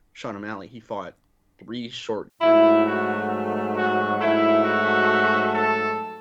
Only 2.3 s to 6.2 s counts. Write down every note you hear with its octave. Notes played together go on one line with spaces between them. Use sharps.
G#2 F#3 A3 E4
F#4
F#4
G#2 F#3 A3 E4
F#4
A4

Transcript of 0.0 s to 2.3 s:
Sean O'Malley, he fought three short